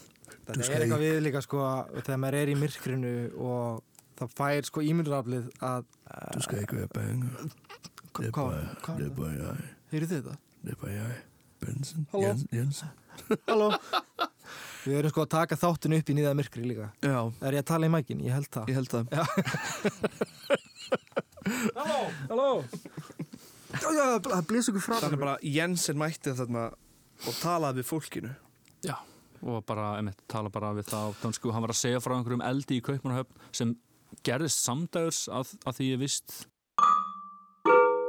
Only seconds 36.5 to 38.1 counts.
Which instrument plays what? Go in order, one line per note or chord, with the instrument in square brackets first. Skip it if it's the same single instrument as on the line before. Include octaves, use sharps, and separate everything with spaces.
[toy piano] D6
D#6
E4 G#4 B4 D6